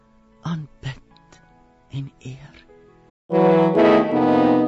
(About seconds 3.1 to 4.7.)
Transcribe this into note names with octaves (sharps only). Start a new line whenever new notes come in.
E3 F#3 B4
D#2 A3 B3 E4 G#4 D#5
F2 C3 A#3 B3 D#4